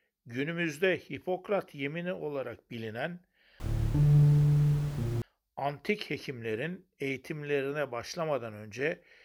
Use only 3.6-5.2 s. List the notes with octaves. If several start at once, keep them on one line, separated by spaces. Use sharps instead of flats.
D1
D3
A#2